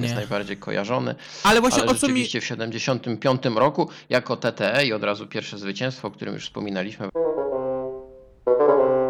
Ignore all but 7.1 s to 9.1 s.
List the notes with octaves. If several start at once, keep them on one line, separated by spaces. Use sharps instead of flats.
E3
D#3
C#3
C3
B2
D3
C#3
C3